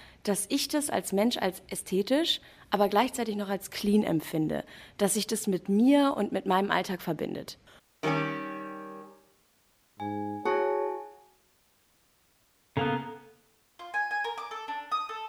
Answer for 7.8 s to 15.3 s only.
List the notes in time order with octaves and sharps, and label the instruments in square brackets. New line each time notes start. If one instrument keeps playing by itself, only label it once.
[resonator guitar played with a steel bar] D#3 G3 A3 C#4 G4
[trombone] G#2 [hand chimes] G#5
[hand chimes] E4 G#5 A5 [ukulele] F#4 [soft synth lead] G#4 [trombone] C#5
[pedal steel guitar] C#3 A#3 B3 [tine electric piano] A4 A#5
[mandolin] F4
G#5
G#5
A#4
D6
A4
D4
D#6
A4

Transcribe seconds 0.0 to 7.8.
dass ich das als Mensch als ästhetisch, aber gleichzeitig noch als clean empfinde, dass sich das mit mir und mit meinem Alltag verbindet.